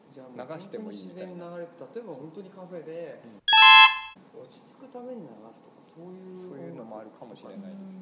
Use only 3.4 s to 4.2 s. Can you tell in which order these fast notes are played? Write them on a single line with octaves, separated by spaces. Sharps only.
G#6 A5 E6 C6